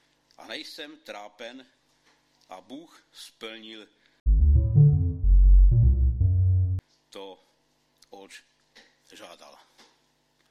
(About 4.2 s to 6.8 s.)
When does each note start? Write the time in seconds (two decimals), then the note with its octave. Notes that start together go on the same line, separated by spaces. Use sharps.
4.26 G#1
4.39 D2
4.55 A2
4.75 D3
4.92 F2
5.23 F#1
5.45 F#1
5.71 A#2
5.83 C2
6.20 F#2